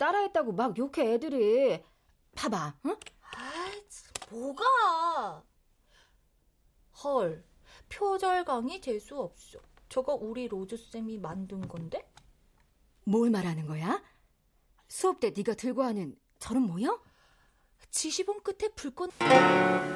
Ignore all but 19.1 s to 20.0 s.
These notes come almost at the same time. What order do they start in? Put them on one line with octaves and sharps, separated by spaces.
A#2 D3 C4 F#3 A3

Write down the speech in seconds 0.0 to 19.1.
따라했다고 막 욕해 애들이. 봐봐, 응? 아이, 뭐가? 헐, 표절 강의 재수 없어. 저거 우리 로즈 쌤이 만든 건데? 뭘 말하는 거야? 수업 때 네가 들고 하는 저런 모형? 지시본 끝에 불꽃